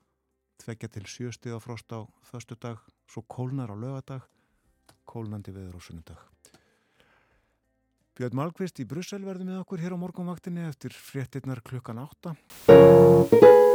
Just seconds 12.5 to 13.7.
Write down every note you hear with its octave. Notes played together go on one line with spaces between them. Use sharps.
F#2 C#3 F3 A#4 C#5
A#4
G#4 B4